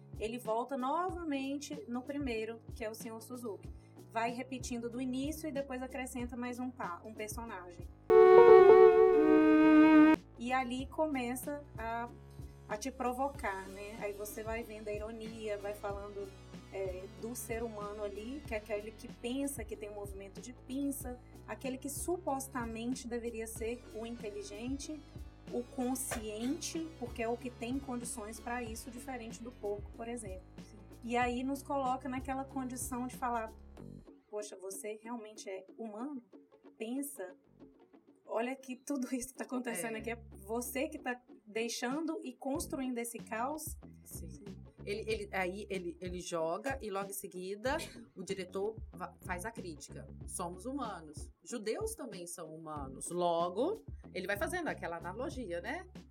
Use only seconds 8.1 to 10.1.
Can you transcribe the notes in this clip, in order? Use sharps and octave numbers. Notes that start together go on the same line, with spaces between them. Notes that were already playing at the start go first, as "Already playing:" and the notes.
Already playing: F#4 A4
A#4
A4
G4
A4
D#4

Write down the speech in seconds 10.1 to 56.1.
E ali começa a, a te provocar, né? Aí você vai vendo a ironia, vai falando é, do ser humano ali, que é aquele que pensa que tem um movimento de pinça, aquele que supostamente deveria ser o inteligente, o consciente, porque é o que tem condições para isso, diferente do porco, por exemplo. E aí nos coloca naquela condição de falar: poxa, você realmente é humano? Pensa. Olha que tudo isso que está acontecendo é. aqui é você que está deixando e construindo esse caos. Sim. Ele, ele, aí ele, ele joga e logo em seguida o diretor faz a crítica. Somos humanos. Judeus também são humanos. Logo, ele vai fazendo aquela analogia, né?